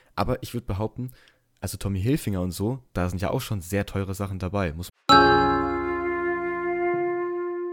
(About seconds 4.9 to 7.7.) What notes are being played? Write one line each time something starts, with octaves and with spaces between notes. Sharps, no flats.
B1 F2 C#4 F4 G#4 E6 G6